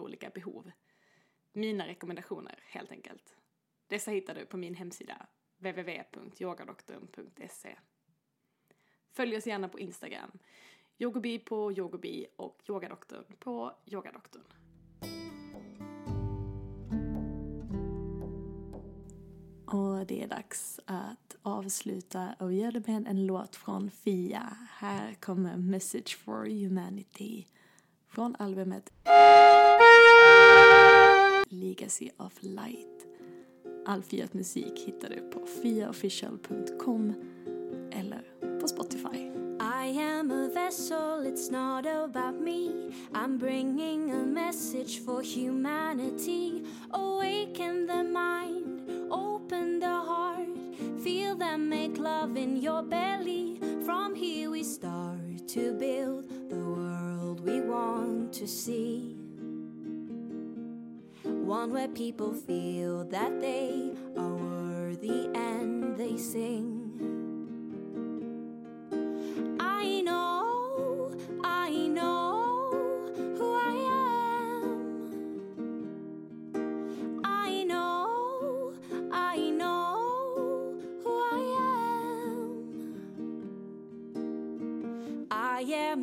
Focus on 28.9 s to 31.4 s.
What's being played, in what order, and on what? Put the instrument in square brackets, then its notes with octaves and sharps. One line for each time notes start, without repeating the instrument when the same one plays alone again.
[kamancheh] G#4 F5
[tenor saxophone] A#4 [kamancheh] A#5
[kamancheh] G4 G5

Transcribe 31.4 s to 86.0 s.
Legacy of Light. All Fiat musik hittar du på fiaofficial.com eller på Spotify. I am a vessel, it's not about me. I'm bringing a message for humanity. Awaken the mind, open the heart. Feel them make love in your belly. From here we start to build the world we want to see. One where people feel that they are worthy and they sing. Am